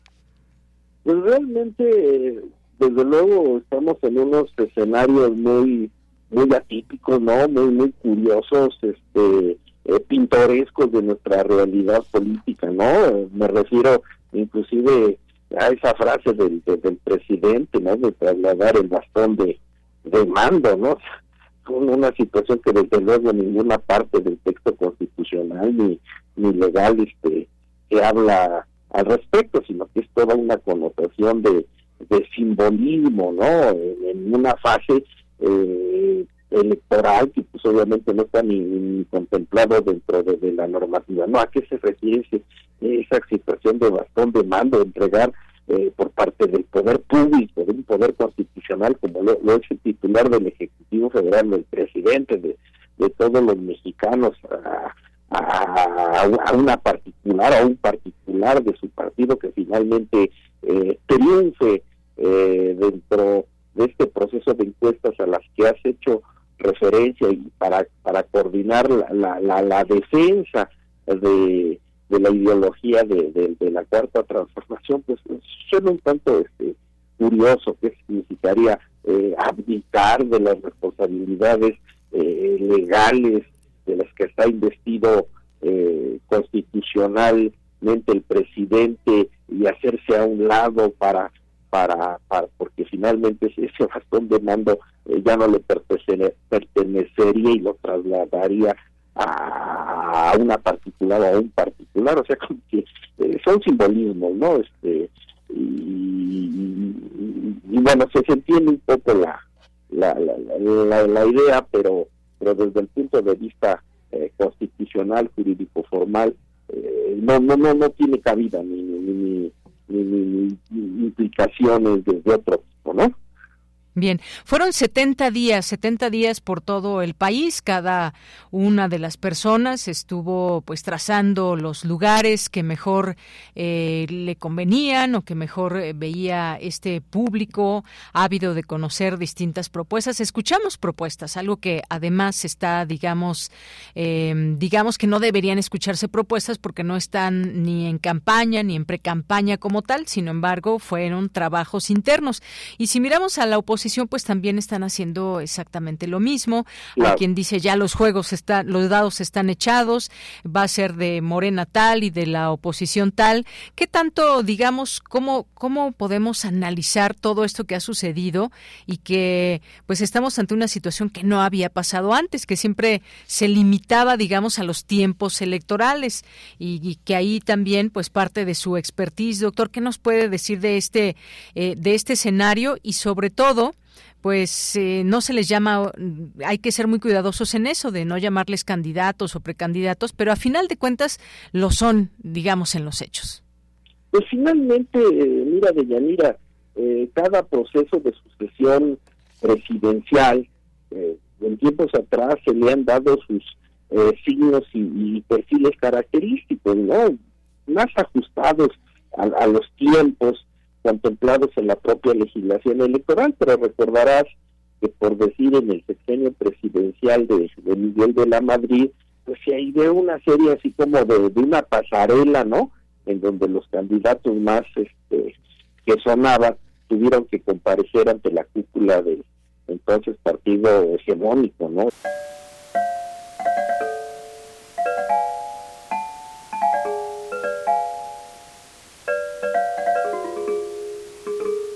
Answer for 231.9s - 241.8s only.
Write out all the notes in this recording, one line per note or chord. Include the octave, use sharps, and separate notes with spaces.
D5 F#5
C#5 F5
F#5
C#5 F5
D5 F#5
C#5 F5
A4 C#5
F5
B4 D5
D5 F#5
F5 G#5
F#5 A5
A5
F5 G#5
D5 F#5
G#4
B4
B4 D5
F5 G#5
B4 D5
B4 D5
C#5 F5
D5 F#5
C#5 F5
B4 D5
G#4
F#4
F4
G#4
G#4
G#4
A4
G#4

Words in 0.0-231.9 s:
Pues realmente, desde luego, estamos en unos escenarios muy muy atípicos, ¿no? Muy, muy curiosos, este, eh, pintorescos de nuestra realidad política, ¿no? Me refiero inclusive a esa frase del, del presidente, ¿no? De trasladar el bastón de, de mando, ¿no? Una situación que desde luego ninguna parte del texto constitucional ni, ni legal este que habla al respecto, sino que es toda una connotación de, de simbolismo, ¿no? En, una fase eh, electoral que pues obviamente no está ni, contemplado dentro de, la normativa. ¿No? ¿A qué se refiere esa situación de bastón de mando, entregar eh, por parte del poder público, de un poder constitucional, como lo, lo es el titular del Ejecutivo Federal, del presidente, de, de todos los mexicanos, a, a, una particular, a un particular de su partido que finalmente eh, triunfe eh, dentro de este proceso de encuestas a las que has hecho referencia y para, para coordinar la, la, la, defensa de, de la ideología de, la cuarta transformación, pues suena un tanto este, curioso qué significaría eh, abdicar de las responsabilidades eh, legales de las que está investido eh, constitucionalmente el presidente y hacerse a un lado para para, para porque finalmente ese bastón de mando eh, ya no le pertenecería y lo trasladaría a, una particular o a un particular, o sea, como que eh, son simbolismos, ¿no? Este y, bueno, se, entiende un poco la la, la, la, idea, pero pero desde el punto de vista eh, constitucional, jurídico, formal, no, no, no, no tiene cabida ni, ni, ni, implicaciones de otro. Bien, fueron 70 días, 70 días por todo el país. Cada una de las personas estuvo pues trazando los lugares que mejor eh, le convenían o que mejor eh, veía este público ávido de conocer distintas propuestas. Escuchamos propuestas, algo que además está, digamos, eh, digamos que no deberían escucharse propuestas porque no están ni en campaña ni en pre-campaña como tal. Sin embargo, fueron trabajos internos. Y si miramos a la oposición pues también están haciendo exactamente lo mismo. Hay quien dice ya los juegos están, los dados están echados, va a ser de Morena tal y de la oposición tal. ¿Qué tanto, digamos, cómo, cómo podemos analizar todo esto que ha sucedido y que pues estamos ante una situación que no había pasado antes, que siempre se limitaba, digamos, a los tiempos electorales y, que ahí también pues parte de su expertise, doctor, ¿qué nos puede decir de este, eh, de este escenario y sobre todo pues eh, no se les llama, hay que ser muy cuidadosos en eso, de no llamarles candidatos o precandidatos, pero a final de cuentas lo son, digamos, en los hechos. Pues finalmente, eh, mira, Deyanira, eh, cada proceso de sucesión presidencial, en tiempos atrás se le han dado sus signos y, perfiles característicos, ¿no? Más ajustados a los tiempos, contemplados en la propia legislación electoral, pero recordarás que por decir en el sexenio presidencial de, Miguel de la Madrid, pues se ideó una serie así como de, una pasarela, ¿no? En donde los candidatos más este, que sonaban tuvieron que comparecer ante la cúpula del entonces partido hegemónico, ¿no?